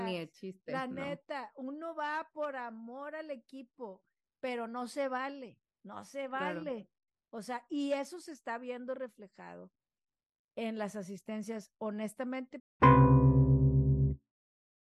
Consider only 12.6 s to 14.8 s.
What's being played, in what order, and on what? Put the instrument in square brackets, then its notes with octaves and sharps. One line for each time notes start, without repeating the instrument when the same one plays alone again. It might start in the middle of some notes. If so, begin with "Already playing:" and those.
[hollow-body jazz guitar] C#2 C3 B4 C6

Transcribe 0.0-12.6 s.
ni el chiste. La neta, uno va por amor al equipo pero no se vale, no se vale. O sea, y eso se está viendo reflejado en las asistencias, honestamente